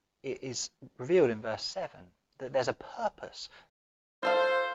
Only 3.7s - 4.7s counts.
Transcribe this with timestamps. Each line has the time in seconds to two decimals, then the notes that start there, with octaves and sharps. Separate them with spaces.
4.23 F4 A4 C5 F5